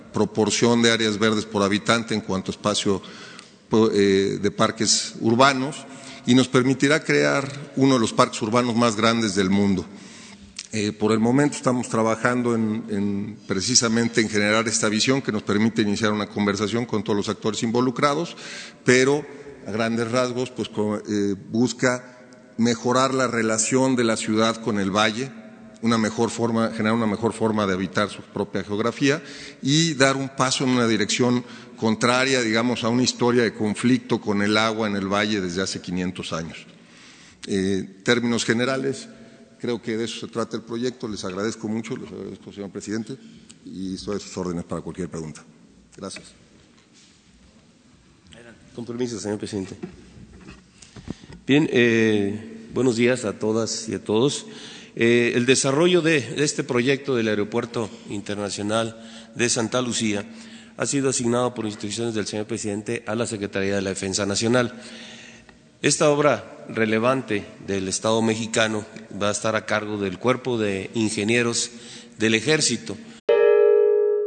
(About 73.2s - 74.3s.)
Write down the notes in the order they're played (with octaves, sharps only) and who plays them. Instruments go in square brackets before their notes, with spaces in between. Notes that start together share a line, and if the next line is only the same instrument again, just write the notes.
[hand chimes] G#4 A#4 D5